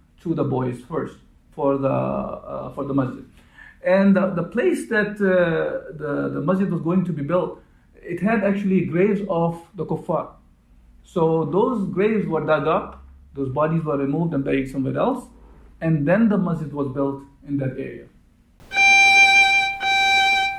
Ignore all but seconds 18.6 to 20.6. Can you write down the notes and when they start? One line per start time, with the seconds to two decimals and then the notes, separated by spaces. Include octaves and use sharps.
18.74 G5
19.82 G5